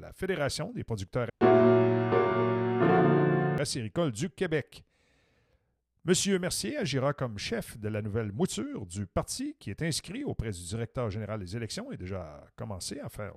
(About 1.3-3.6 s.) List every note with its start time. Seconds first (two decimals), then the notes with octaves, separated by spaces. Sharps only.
1.41 A#2 F#3 A#3 E4 F#4
2.12 A#2 F#3 A#3
2.80 D3 F3 A#3 F4
2.89 F#4
2.98 D#4 F4